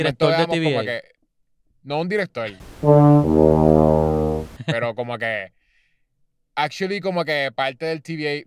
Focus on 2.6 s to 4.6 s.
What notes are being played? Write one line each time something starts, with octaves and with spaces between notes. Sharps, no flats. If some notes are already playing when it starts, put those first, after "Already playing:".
D3
D#2